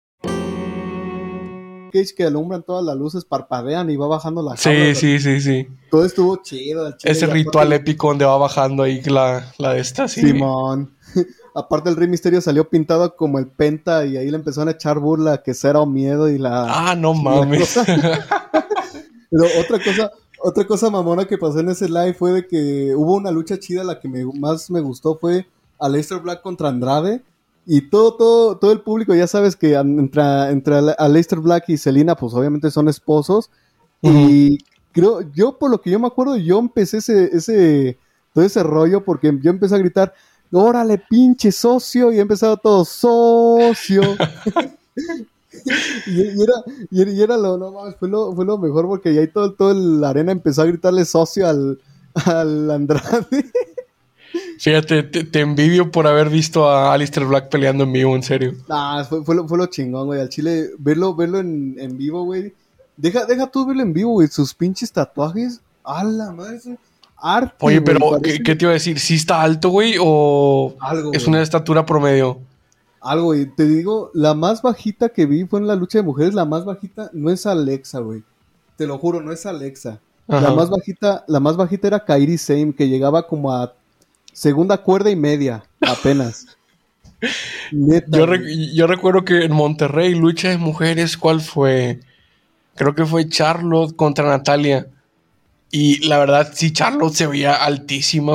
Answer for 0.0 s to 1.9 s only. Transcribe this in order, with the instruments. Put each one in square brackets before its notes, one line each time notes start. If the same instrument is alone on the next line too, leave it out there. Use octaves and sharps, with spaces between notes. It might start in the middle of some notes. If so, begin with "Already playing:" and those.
[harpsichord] A1 G4 [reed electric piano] F2 F3 [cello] F#3 F#4